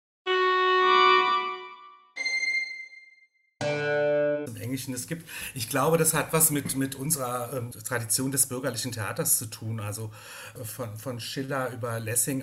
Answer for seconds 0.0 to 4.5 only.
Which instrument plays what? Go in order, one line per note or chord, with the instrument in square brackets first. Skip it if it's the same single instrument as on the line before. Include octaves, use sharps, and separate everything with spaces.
[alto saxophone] F#4
[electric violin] B5 D6
[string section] C7
[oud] D3